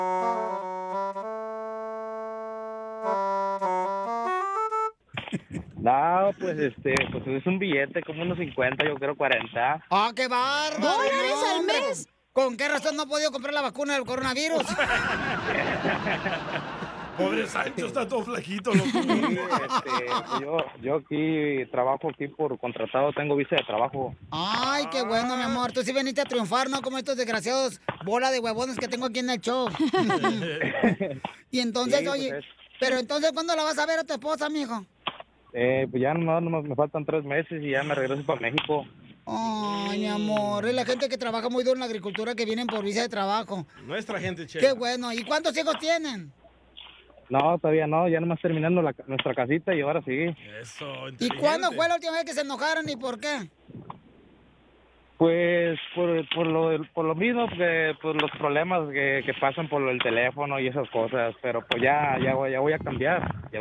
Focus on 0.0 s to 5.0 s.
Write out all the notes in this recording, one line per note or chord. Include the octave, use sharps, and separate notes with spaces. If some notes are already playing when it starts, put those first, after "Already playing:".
Already playing: F#3
A#3
A3
G3
F#3
G3
G3
A3
G3
G3
F#3
G3
A#3
F#4
G4
A4
A4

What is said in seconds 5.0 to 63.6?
No, pues este, pues es un billete, como unos 50, yo creo 40. ¡Ah, qué bárbaro! ¿Dólares No, al mes? ¿Con qué razón no ha podido comprar la vacuna del coronavirus? Pobre Sancho, está todo flaquito, loco. Sí, este, pues yo, yo aquí trabajo aquí por contratado, tengo visa de trabajo. Ay, qué bueno, mi amor. Tú sí veniste a triunfar, ¿no? Como estos desgraciados bola de huevones que tengo aquí en el show. y entonces, Sí, pues oye, es- pero entonces, ¿cuándo la vas a ver a tu esposa, mijo? Eh, pues ya no, no, me faltan tres meses y ya me regreso para México. Ay, mi amor, es la gente que trabaja muy duro en la agricultura que vienen por visa de trabajo. Nuestra gente, che. Qué bueno. ¿Y cuántos hijos tienen? No, todavía no, ya nomás terminando la, nuestra casita y ahora sí. Eso, ¿Y cuándo fue la última vez que se enojaron y por qué? Pues por, por, lo, por lo mismo, que, por los problemas que, que pasan por el teléfono y esas cosas, pero pues ya, ya, voy, ya voy a cambiar, ya